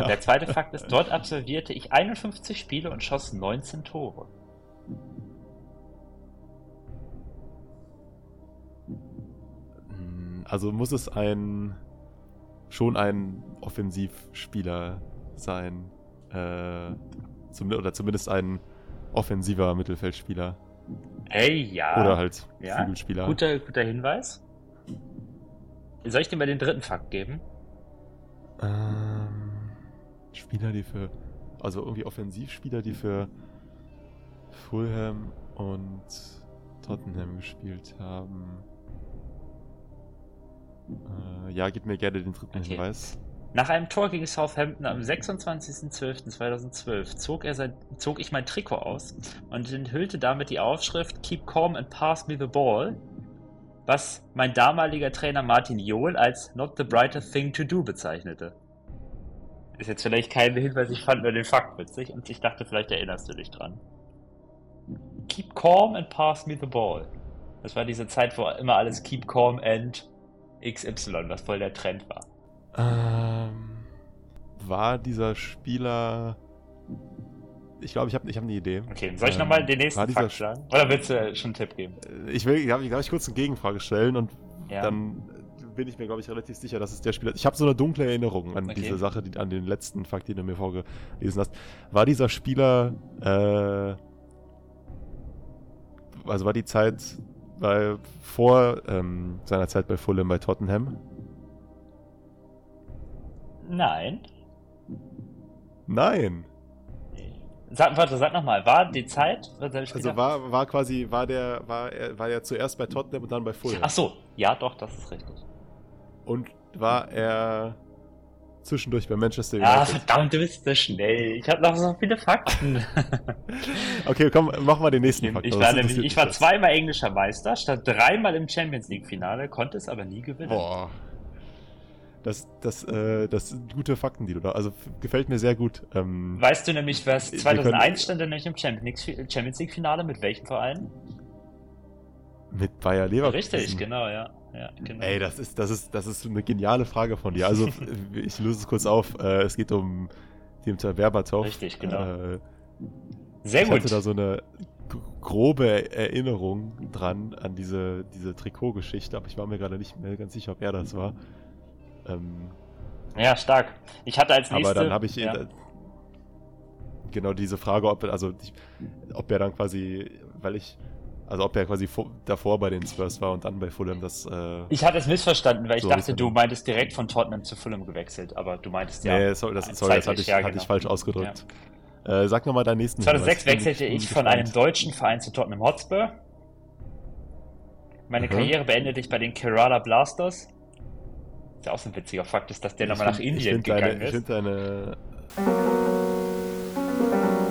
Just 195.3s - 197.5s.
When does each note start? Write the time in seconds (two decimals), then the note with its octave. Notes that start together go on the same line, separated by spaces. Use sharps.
195.37 G3
195.46 F#3 A#3
195.58 B3
195.66 F#3 A#3
195.86 F#3
196.76 C#4
196.88 B3
197.00 A#3
197.12 G3
197.23 F#3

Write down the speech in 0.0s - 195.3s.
Genau, der zweite Fakt ist, dort absolvierte ich 51 Spiele und schoss 19 Tore. Hm, also muss es ein schon ein Offensivspieler sein. Äh, zum, oder zumindest ein offensiver Mittelfeldspieler. Ey, ja. Oder halt ja. Flügelspieler. Guter, guter Hinweis. Soll ich dir mal den dritten Fakt geben? Ähm, Spieler, die für, also irgendwie Offensivspieler, die für Fulham und Tottenham gespielt haben. Äh, ja, gib mir gerne den dritten okay. Hinweis. Nach einem Tor gegen Southampton am 26.12.2012 zog, er sein, zog ich mein Trikot aus und enthüllte damit die Aufschrift Keep calm and pass me the ball was mein damaliger Trainer Martin Johl als not the brightest thing to do bezeichnete. Ist jetzt vielleicht kein Hinweis, ich fand nur den Fakt witzig und ich dachte, vielleicht erinnerst du dich dran. Keep calm and pass me the ball. Das war diese Zeit, wo immer alles keep calm and XY, was voll der Trend war. Ähm, war dieser Spieler ich glaube, ich habe ich hab eine Idee. Okay, soll ich ähm, nochmal den nächsten Fakt schlagen? Oder willst du schon einen Tipp geben? Ich will, glaube ich, kurz eine Gegenfrage stellen und ja. dann bin ich mir, glaube ich, relativ sicher, dass es der Spieler ist. Ich habe so eine dunkle Erinnerung an okay. diese Sache, die, an den letzten Fakt, den du mir vorgelesen hast. War dieser Spieler, äh, also war die Zeit bei, vor ähm, seiner Zeit bei Fulham bei Tottenham? Nein. Nein. Sag, warte, sag nochmal, war die Zeit? Also war, war quasi, war der, war er, war er zuerst bei Tottenham und dann bei Fulham. Ach so, ja, doch, das ist richtig. Und war er zwischendurch bei Manchester United? Ah, verdammt, du bist so schnell. Ich habe noch so viele Fakten. okay, komm, mach mal den nächsten Fakt. Ich war, nämlich, ich war zweimal englischer Meister, stand dreimal im Champions League Finale, konnte es aber nie gewinnen. Boah das, das, äh, das sind gute Fakten, die du da, also gefällt mir sehr gut. Ähm, weißt du nämlich, was 2001 stand er nämlich im Champions League Finale mit welchem Verein? Mit Bayer Leverkusen. Richtig, genau, ja. ja genau. Ey, das ist, das ist, das ist eine geniale Frage von dir. Also, ich löse es kurz auf. Äh, es geht um Dieter Berbatov. Richtig, genau. Äh, Sehr ich gut. Ich hatte da so eine grobe Erinnerung dran an diese, diese Trikotgeschichte, aber ich war mir gerade nicht mehr ganz sicher, ob er das war. Ähm, ja, stark. Ich hatte als nächste... Aber dann habe ich... Ja. Äh, genau diese Frage, ob, also, ob er dann quasi, weil ich... Also ob er quasi vor, davor bei den Spurs war und dann bei Fulham, das... Äh, ich hatte es missverstanden, weil ich so dachte, du meintest direkt von Tottenham zu Fulham gewechselt, aber du meintest ja... Nee, sorry, das, sorry, das hatte, ich, ja, genau. hatte ich falsch ausgedrückt. Ja. Äh, sag nochmal deinen nächsten 2006 wechselte ich von einem deutschen Verein zu Tottenham Hotspur. Meine mhm. Karriere beendete ich bei den Kerala Blasters ja auch so ein witziger Fakt ist, dass der nochmal nach Indien gegangen deine, ist. Ich finde deine,